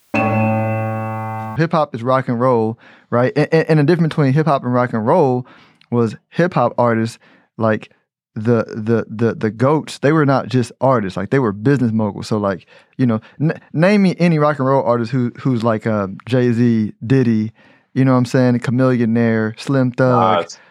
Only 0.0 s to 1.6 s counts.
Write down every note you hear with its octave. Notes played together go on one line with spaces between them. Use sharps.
A2 D#7 E7